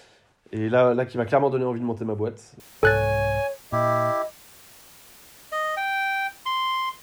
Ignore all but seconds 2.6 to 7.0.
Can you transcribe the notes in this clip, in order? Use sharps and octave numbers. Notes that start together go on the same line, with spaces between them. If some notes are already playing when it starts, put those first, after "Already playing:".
C2 G#2 A4 C#5 G#5 F#6 A6
A#2 E4 G4 D#5
D#5
G5
C6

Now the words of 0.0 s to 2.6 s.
Et là, là, qui m'a clairement donné envie de monter ma boîte.